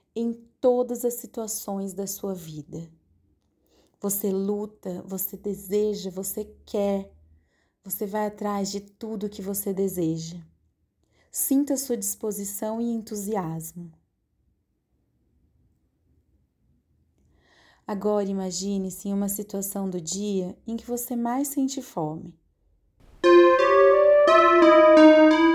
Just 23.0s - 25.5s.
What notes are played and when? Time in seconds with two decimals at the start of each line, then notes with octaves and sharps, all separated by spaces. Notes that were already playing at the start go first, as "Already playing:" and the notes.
23.24 F4 C5
23.58 G4 C#5
23.93 D5
24.27 F4 E5
24.61 E4 D#5
24.97 D#4
25.31 E4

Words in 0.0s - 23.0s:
em todas as situações da sua vida. Você luta, você deseja, você quer você vai atrás de tudo que você deseja. Sinta sua disposição e entusiasmo. Agora imagine-se em uma situação do dia em que você mais sente fome.